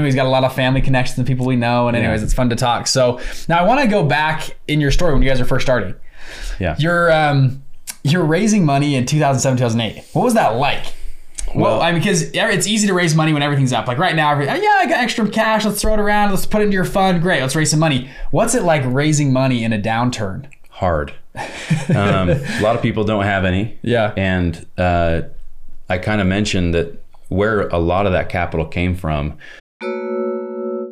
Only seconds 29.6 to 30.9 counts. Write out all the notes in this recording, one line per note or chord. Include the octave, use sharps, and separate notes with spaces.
A3 A#3 F#4 B4 C#5 E6